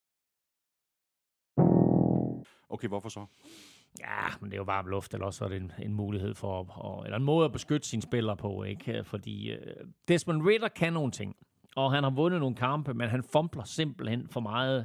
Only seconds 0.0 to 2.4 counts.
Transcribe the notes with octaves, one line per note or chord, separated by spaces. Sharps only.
E1 C#3 E3 F#3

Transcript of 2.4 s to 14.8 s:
Okay, hvorfor så? Ja, men det er jo varm luft, eller også er det en, en mulighed for, at, eller en måde at beskytte sine spillere på, ikke? Fordi øh, Desmond Ritter kan nogle ting, og han har vundet nogle kampe, men han fumbler simpelthen for meget.